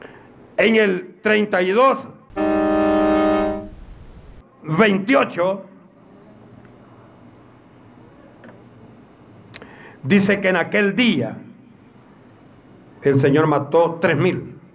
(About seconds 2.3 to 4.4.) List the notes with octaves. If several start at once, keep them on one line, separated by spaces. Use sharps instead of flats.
G#2 G3 D#4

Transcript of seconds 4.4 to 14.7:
28, dice que en aquel día el Señor mató tres mil